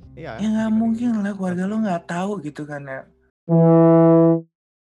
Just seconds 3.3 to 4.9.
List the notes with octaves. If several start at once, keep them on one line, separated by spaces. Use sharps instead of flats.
E3